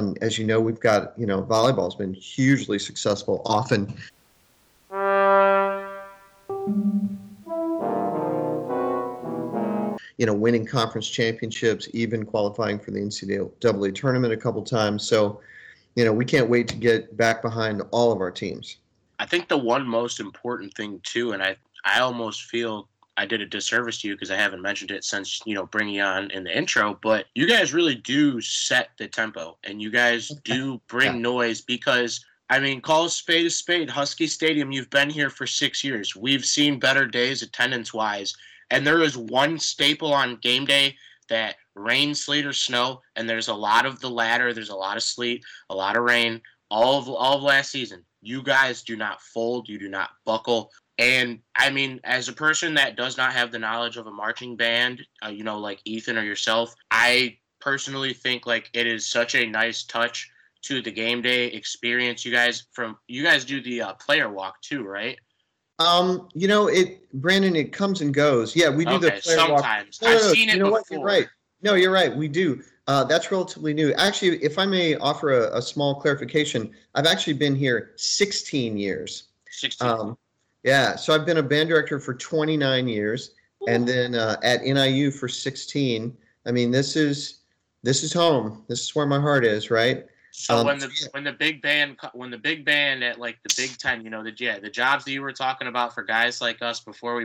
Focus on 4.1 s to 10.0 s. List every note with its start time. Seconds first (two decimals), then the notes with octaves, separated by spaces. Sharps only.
4.93 G3
6.50 G4
6.67 G3 G#3
7.46 E4
7.79 C2 G2 A#2 D3 D#3 A3
8.11 B2 D#3 F3
8.67 F#2 B2 C4 F#4 B4
9.22 D#2 B2 E3
9.52 A#2 C#3 E3 G#3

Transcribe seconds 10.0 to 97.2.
you know, winning conference championships, even qualifying for the NCAA tournament a couple times. So, you know, we can't wait to get back behind all of our teams. I think the one most important thing too, and I, I almost feel I did a disservice to you because I haven't mentioned it since you know bringing on in the intro. But you guys really do set the tempo, and you guys do bring yeah. noise because I mean, call a spade a spade. Husky Stadium, you've been here for six years. We've seen better days attendance wise. And there is one staple on game day that rain, sleet, or snow, and there's a lot of the latter. There's a lot of sleet, a lot of rain, all of all of last season. You guys do not fold, you do not buckle. And I mean, as a person that does not have the knowledge of a marching band, uh, you know, like Ethan or yourself, I personally think like it is such a nice touch to the game day experience. You guys from you guys do the uh, player walk too, right? Um, you know, it Brandon, it comes and goes. Yeah, we do okay, the player sometimes. walk. No, I've no, seen it you know before. What? You're right. No, you're right. We do. Uh, that's relatively new. Actually, if I may offer a, a, small clarification, I've actually been here 16 years. 16. Um, yeah, so I've been a band director for 29 years, Ooh. and then uh, at NIU for 16. I mean, this is this is home. This is where my heart is, right? So um, when the yeah. when the big band when the big band at like the big time, you know, the yeah, the jobs that you were talking about for guys like us before we